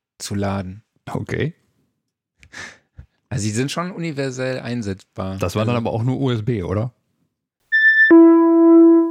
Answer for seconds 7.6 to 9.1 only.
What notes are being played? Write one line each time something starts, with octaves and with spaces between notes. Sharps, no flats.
A6
E4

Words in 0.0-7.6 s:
zu laden. Okay. Also sie sind schon universell einsetzbar. Das war dann also aber auch nur USB, oder?